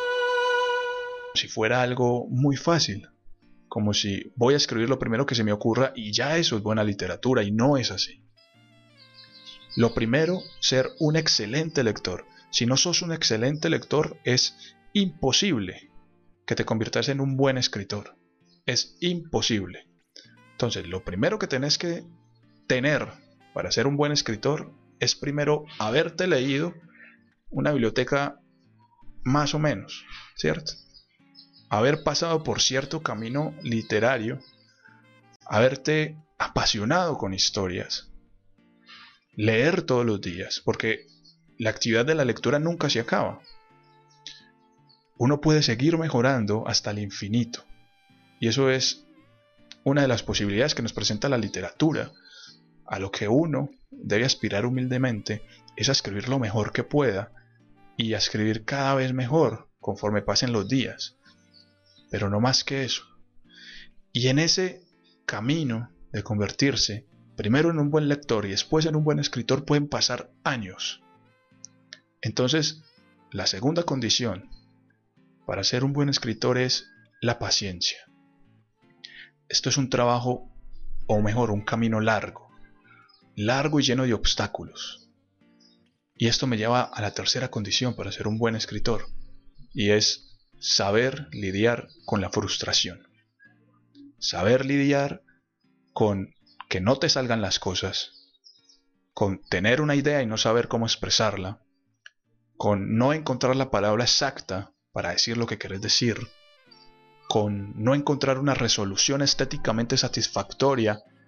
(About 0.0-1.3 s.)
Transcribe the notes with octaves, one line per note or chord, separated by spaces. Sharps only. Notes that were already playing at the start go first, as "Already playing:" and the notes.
Already playing: B4